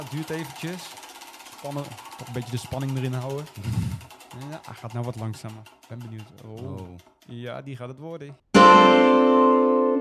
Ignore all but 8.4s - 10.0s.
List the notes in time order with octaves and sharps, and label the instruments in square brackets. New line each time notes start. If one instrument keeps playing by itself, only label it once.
[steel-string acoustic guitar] C4 D4 F4 A4 C5